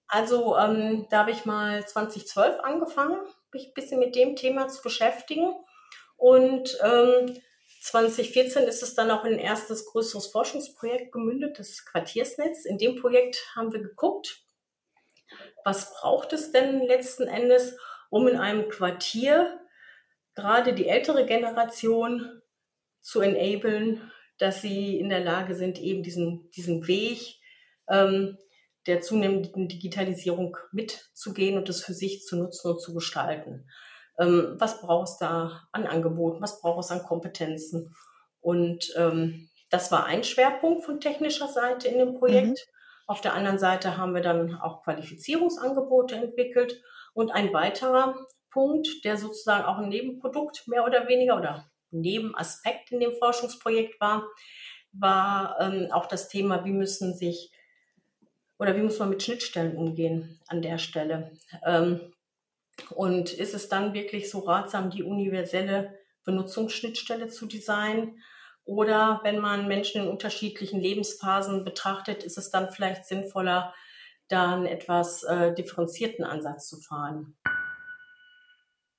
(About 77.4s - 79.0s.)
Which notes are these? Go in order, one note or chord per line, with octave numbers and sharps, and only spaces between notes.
F#6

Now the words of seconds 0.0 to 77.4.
Also ähm, da habe ich mal 2012 angefangen, mich ein bisschen mit dem Thema zu beschäftigen. Und ähm, 2014 ist es dann auch in ein erstes größeres Forschungsprojekt gemündet, das Quartiersnetz. In dem Projekt haben wir geguckt, was braucht es denn letzten Endes, um in einem Quartier gerade die ältere Generation zu enablen, dass sie in der Lage sind, eben diesen, diesen Weg ähm, der zunehmenden Digitalisierung mitzugehen und es für sich zu nutzen und zu gestalten. Ähm, was braucht es da an Angeboten? Was braucht es an Kompetenzen? Und ähm, das war ein Schwerpunkt von technischer Seite in dem Projekt. Mhm. Auf der anderen Seite haben wir dann auch Qualifizierungsangebote entwickelt. Und ein weiterer Punkt, der sozusagen auch ein Nebenprodukt mehr oder weniger oder Nebenaspekt in dem Forschungsprojekt war, war ähm, auch das Thema, wie müssen sich oder wie muss man mit Schnittstellen umgehen an der Stelle? Ähm, und ist es dann wirklich so ratsam, die universelle Benutzungsschnittstelle zu designen? Oder wenn man Menschen in unterschiedlichen Lebensphasen betrachtet, ist es dann vielleicht sinnvoller, da einen etwas äh, differenzierten Ansatz zu fahren?